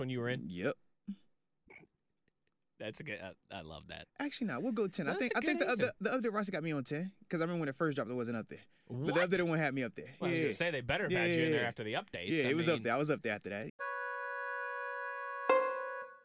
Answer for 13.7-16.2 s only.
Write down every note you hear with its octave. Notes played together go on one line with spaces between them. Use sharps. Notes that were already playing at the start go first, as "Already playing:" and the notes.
B4 C#5
C5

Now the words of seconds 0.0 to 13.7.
one you were in. Yep. That's a good. I, I love that. Actually, no, we'll go 10. I think I think the, answer. the update roster got me on 10 because I remember when it first dropped, it wasn't up there. But What? the updated one had me up there. Well, I was gonna say they better have Yeah, had you in yeah, there after the updates. Yeah, I it was up there. I was up there after that.